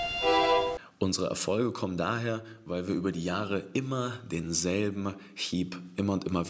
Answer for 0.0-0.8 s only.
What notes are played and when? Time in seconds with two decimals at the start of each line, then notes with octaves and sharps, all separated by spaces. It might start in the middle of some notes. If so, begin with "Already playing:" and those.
Already playing: F5
0.22 E4 G4 B4 E5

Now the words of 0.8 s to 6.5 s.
Unsere Erfolge kommen daher, weil wir über die Jahre immer denselben Hieb immer und immer